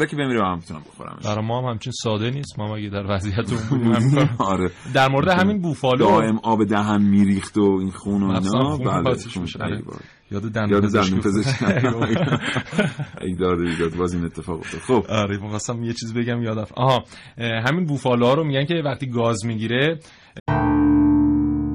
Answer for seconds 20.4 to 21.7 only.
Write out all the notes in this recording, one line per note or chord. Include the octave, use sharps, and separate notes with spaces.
D2 A#2 A3 G5 A#5 B5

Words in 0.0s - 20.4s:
که بمیره من بتونم بخورمش. برای ما هم همچین ساده نیست. ما مگه در وضعیت اون. آره. در مورد همین بوفالو. دائم آب دهن میریخت و این خون و اینا. بله بابا. یاد دندون افتاد. ای داد ای داد باز این اتفاق افتاد. خب. آره می‌خواستم یه چیز بگم یادم آها همین بوفالوها رو میگن که وقتی گاز می‌گیره